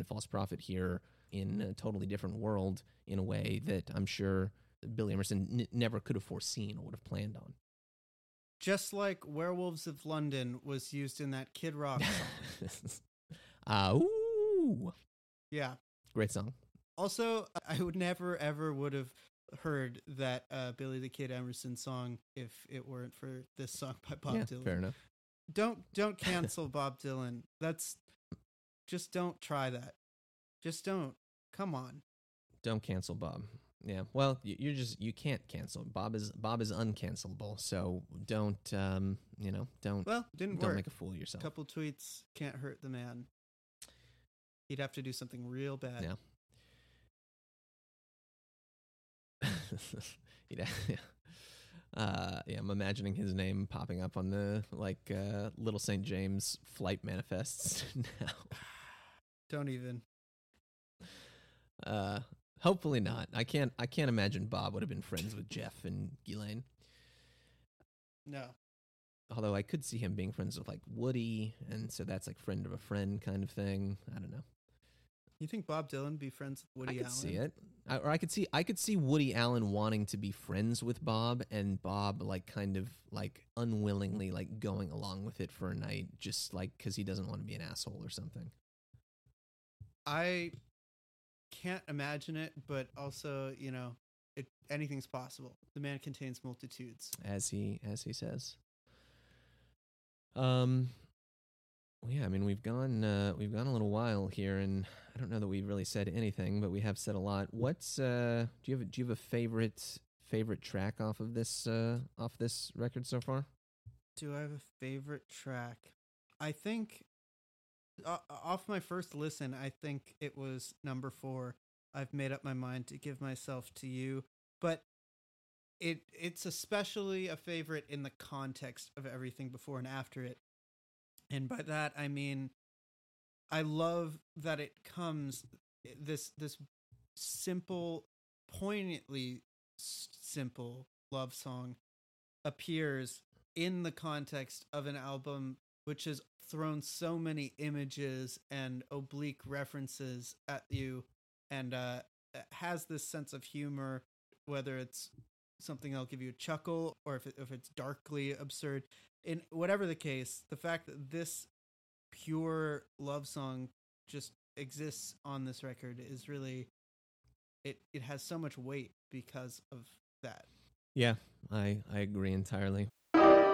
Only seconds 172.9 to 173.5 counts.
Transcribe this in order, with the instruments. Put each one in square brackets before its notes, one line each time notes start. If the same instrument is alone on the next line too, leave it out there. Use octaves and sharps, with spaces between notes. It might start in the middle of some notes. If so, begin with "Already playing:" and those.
[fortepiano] E4
D#5
G4
D5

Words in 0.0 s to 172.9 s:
false prophet here in a totally different world in a way that i'm sure billy emerson n- never could have foreseen or would have planned on Just like Werewolves of London was used in that Kid Rock song. uh, ooh, yeah. great song Also, I would never ever would have heard that uh, Billy the Kid Emerson song if it weren't for this song by Bob yeah, Dylan. fair enough Don't don't cancel Bob Dylan. That's just don't try that. Just don't. Come on. don't cancel bob yeah well you're just you can't cancel bob is bob is uncancelable so don't um you know don't Well, didn't don't work. make a fool of yourself couple tweets can't hurt the man. He'd have to do something real bad. Yeah. yeah, yeah. Uh, yeah, I'm imagining his name popping up on the like uh, Little St. James flight manifests now. Don't even. Uh, hopefully not. I can't. I can't imagine Bob would have been friends with Jeff and Ghislaine. No. Although I could see him being friends with like Woody, and so that's like friend of a friend kind of thing. I don't know. You think Bob Dylan be friends with Woody I could Allen? see it, I, or I could see I could see Woody Allen wanting to be friends with Bob, and Bob like kind of like unwillingly like going along with it for a night, just like because he doesn't want to be an asshole or something. I can't imagine it, but also, you know, it anything's possible. The man contains multitudes. as he as he says. Um, well, yeah, I mean we've gone uh, we've gone a little while here, and I don't know that we've really said anything, but we have said a lot. What's uh, do you have a, do you have a favorite favorite track off of this uh, off this record so far? Do I have a favorite track? I think uh, off my first listen, I think it was number 4. I've made up my mind to give myself to you, but it it's especially a favorite in the context of everything before and after it. And by that I mean I love that it comes this this simple poignantly simple love song appears in the context of an album which has thrown so many images and oblique references at you and uh, has this sense of humor, whether it's something that'll give you a chuckle or if, it, if it's darkly absurd. In whatever the case, the fact that this pure love song just exists on this record is really it it has so much weight because of that. Yeah, I I agree entirely.